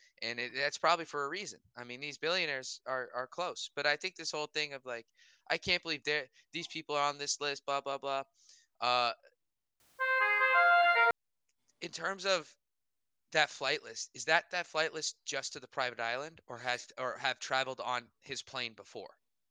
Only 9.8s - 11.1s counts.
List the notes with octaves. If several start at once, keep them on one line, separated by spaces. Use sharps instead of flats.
C5
G#4
C5
F5
F5
A#4